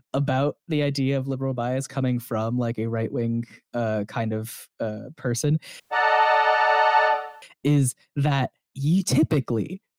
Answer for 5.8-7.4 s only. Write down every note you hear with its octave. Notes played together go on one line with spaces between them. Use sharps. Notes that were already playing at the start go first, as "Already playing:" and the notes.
A4 D5 D#5 F#5 A5 A#5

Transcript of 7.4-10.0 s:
Is that you typically